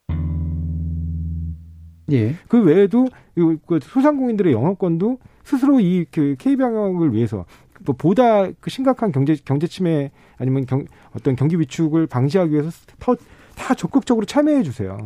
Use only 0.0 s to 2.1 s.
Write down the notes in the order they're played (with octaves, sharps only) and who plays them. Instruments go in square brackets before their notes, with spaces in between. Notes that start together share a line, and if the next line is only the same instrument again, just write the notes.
[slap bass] E2 D3